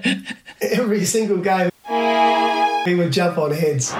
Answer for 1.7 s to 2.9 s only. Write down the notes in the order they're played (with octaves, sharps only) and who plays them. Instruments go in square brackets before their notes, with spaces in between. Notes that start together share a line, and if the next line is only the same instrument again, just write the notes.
[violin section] A#3 E4 G#4 G#5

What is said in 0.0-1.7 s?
every single game.